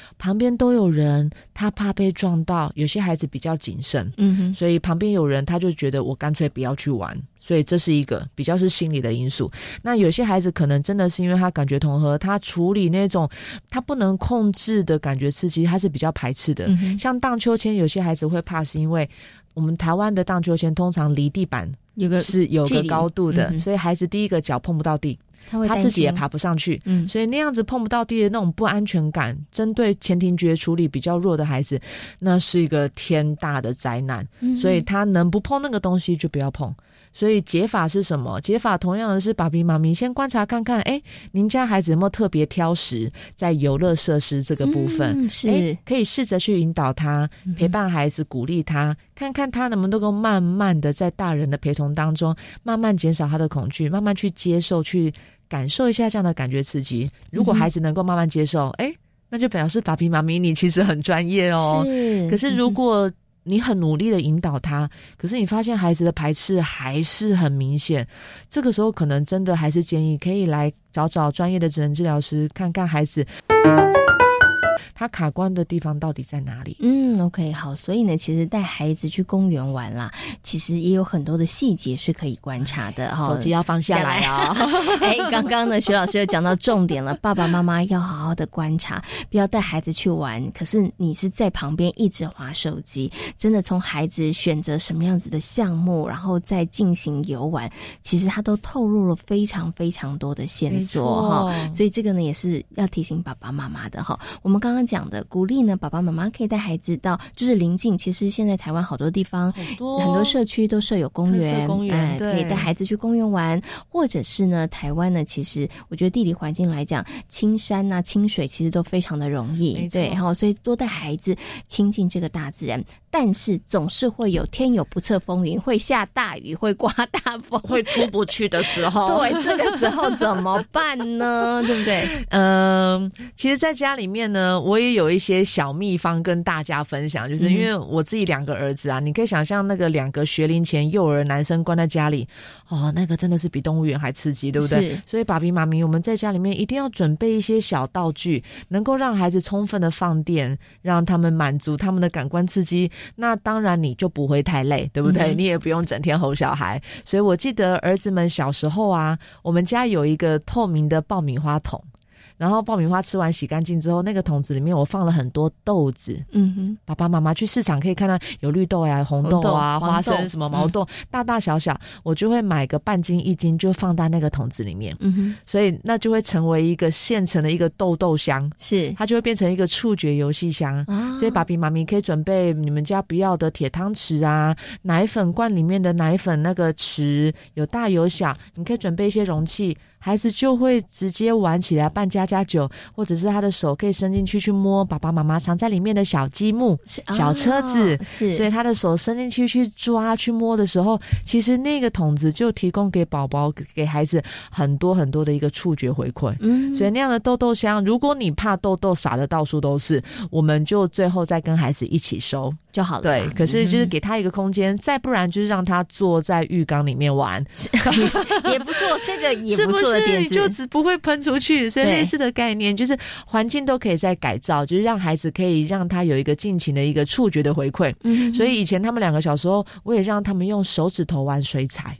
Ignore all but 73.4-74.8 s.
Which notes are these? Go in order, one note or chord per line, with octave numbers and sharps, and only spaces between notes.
A4
D#3
G4
C#5
F6
B4
F#6
E5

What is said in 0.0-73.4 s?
旁边都有人，他怕被撞到。有些孩子比较谨慎，嗯哼，所以旁边有人，他就觉得我干脆不要去玩。所以这是一个比较是心理的因素。那有些孩子可能真的是因为他感觉统合，他处理那种他不能控制的感觉刺激，他是比较排斥的。像荡秋千，有些孩子会怕，是因为。我们台湾的荡秋千通常离地板有个是有个高度的，所以孩子第一个脚碰不到地，他自己也爬不上去，嗯，所以那样子碰不到地的那种不安全感，针对前庭觉处理比较弱的孩子，那是一个天大的灾难，所以他能不碰那个东西就不要碰。所以解法是什么？解法同样的是，爸比妈咪先观察看看，哎，您家孩子有没有特别挑食，在游乐设施这个部分，是可以试着去引导他，陪伴孩子，鼓励他，看看他能不能够慢慢的在大人的陪同当中，慢慢减少他的恐惧，慢慢去接受，去感受一下这样的感觉刺激。如果孩子能够慢慢接受，哎，那就表示爸比妈咪你其实很专业哦。是，可是如果你很努力的引导他，可是你发现孩子的排斥还是很明显，这个时候可能真的还是建议可以来。找找专业的职能治疗师，看看孩子